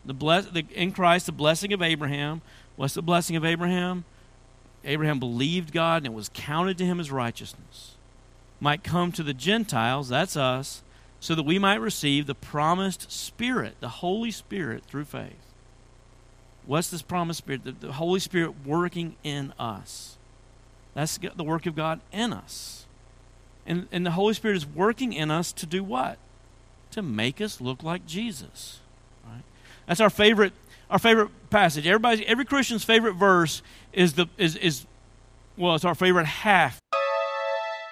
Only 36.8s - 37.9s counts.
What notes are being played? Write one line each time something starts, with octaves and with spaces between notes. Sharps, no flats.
C#5 E5 A5 D#6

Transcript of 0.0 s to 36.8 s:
the bless, the, in Christ the blessing of Abraham. What's the blessing of Abraham? Abraham believed God and it was counted to him as righteousness. Might come to the Gentiles, that's us, so that we might receive the promised Spirit, the Holy Spirit, through faith. What's this promised Spirit? The, the Holy Spirit working in us. That's the work of God in us. And, and the Holy Spirit is working in us to do what? To make us look like Jesus. Right? That's our favorite our favorite passage. Everybody, every Christian's favorite verse is the is is well, it's our favorite half